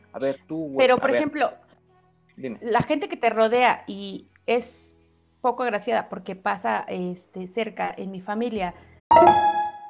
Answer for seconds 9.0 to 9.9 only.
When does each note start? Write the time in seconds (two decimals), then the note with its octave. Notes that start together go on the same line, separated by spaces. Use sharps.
9.11 A#5
9.16 E5
9.22 F4
9.27 G#5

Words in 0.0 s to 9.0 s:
a ver, tú, pero por ver, ejemplo, dime. la gente que te rodea y es poco agraciada porque pasa este, cerca en mi familia,